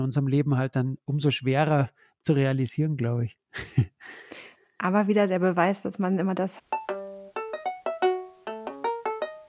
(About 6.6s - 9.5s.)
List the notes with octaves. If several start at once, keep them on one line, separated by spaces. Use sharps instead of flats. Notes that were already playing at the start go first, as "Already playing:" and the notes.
A5
G3
A4
D#5
F#5
E5
F#4
A3
C#3
A#4
A4
D#5